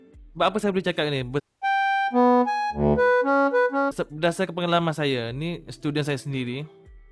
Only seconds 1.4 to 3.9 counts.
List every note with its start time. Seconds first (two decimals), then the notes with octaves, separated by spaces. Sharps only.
1.64 G5
2.13 B3
2.47 G#5
2.72 D2
2.98 B4
3.24 C#4
3.53 B4
3.72 C#4